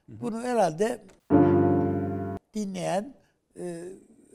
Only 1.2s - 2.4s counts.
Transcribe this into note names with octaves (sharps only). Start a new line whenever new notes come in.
G2 D3 F3 C#4 F4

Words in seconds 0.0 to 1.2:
bunu herhalde